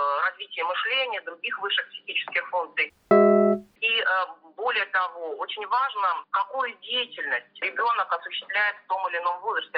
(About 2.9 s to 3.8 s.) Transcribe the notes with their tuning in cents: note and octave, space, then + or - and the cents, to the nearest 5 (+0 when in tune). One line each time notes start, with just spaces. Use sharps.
G#3 -20 F#4 +0 E5 +0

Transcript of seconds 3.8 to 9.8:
И более того, очень важно, какую деятельность ребенок осуществляет в том или ином возрасте.